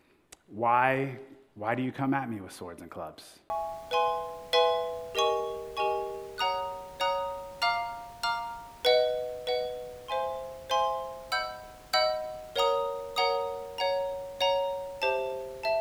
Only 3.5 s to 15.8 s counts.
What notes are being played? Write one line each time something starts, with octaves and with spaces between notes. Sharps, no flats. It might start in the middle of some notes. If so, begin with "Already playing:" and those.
Already playing: E5 G#5 C#6
B4 E5 G#5 C6
B4 E5 G#5 C6
G4 A#4 D#5 G#5 C#6
G4 A#4 D#5 G#5 C#6
C#5 F#5 A#5 D#6 F#6
C#5 F#5 A#5 D#6 F#6
F5 A#5 D6 F6
F5 A#5 D6 F6
B4 D#5 F#5
B4 D#5 F#5
C5 E5 G#5 C6
C5 E5 G#5 C6
D#5 F#5 B5 E6 G6
D#5 F#5 B5 E6 G6
A#4 C#5 F#5 A#5 D#6
A#4 C#5 F#5 A#5 D#6
C#5 F#5 A#5
C#5 F#5 A#5
G4 C5 E5 A5
E5 A5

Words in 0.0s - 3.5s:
why, why do you come at me with swords and clubs?